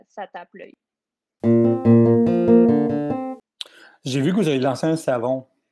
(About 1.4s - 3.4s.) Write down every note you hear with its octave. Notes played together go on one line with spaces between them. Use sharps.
A#2
C4
A#2
A#3
F3
A#3
D3
D3
C4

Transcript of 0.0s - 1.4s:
ça tape l'œil.